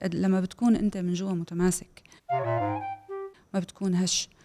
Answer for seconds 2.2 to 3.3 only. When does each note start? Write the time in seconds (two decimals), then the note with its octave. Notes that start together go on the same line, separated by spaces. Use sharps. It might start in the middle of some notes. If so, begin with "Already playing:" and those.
2.28 C3 F5
2.38 C#5
2.44 A#2 E5
2.56 G#2 F5
2.68 G5
2.75 G#5
2.79 G5
3.08 G4